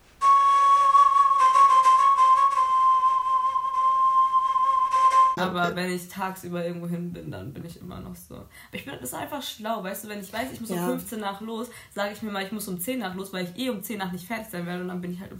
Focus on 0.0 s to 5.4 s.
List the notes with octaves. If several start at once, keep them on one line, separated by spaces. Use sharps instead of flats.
C#6
C6
C#6
C6
C6
C#6
C6
C#6
C#6
C6
C6
C6
C6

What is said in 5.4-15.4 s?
Aber wenn ich tagsüber irgendwo hin bin, dann bin ich immer noch so. Aber ich bin das ist einfach schlau, weißt du, wenn ich weiß, ich muss ja. um 15 nach los, sage ich mir mal, ich muss um 10 nach los, weil ich eh um 10 nach nicht fertig sein werde und dann bin ich halt um